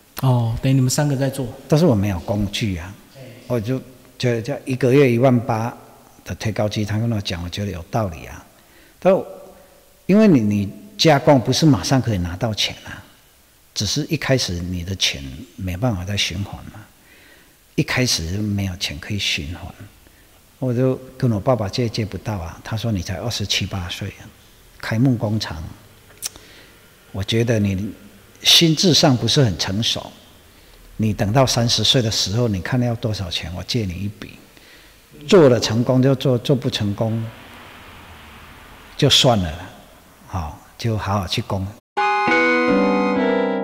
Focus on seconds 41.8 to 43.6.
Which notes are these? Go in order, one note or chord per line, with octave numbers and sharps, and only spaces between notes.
G4 G#5 C6 D#6 F#6
B3 E4 B4 F#5
G3 C#4 D4 B4
C4 E4 A#4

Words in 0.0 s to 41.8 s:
哦，等于你们三个在做。但是我没有工具啊，我就觉得这一个月一万八的推高机，他跟我讲，我觉得有道理啊。他说，因为你你加工不是马上可以拿到钱啊，只是一开始你的钱没办法再循环嘛，一开始没有钱可以循环。我就跟我爸爸借借不到啊，他说你才二十七八岁，开木工厂，我觉得你心智上不是很成熟，你等到三十岁的时候，你看要多少钱，我借你一笔，做了成功就做，做不成功就算了，好，就好好去工